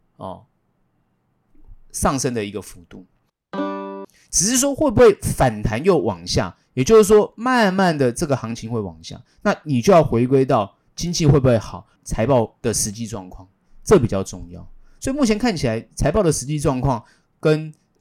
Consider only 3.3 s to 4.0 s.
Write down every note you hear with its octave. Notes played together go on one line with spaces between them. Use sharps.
G3 D4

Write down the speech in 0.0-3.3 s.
哦上升的一个幅度，